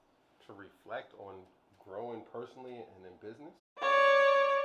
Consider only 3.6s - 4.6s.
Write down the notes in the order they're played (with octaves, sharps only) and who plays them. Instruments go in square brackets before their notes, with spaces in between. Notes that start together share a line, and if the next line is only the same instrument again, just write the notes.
[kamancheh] C#5 D5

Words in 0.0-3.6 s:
to reflect on growing personally and in business.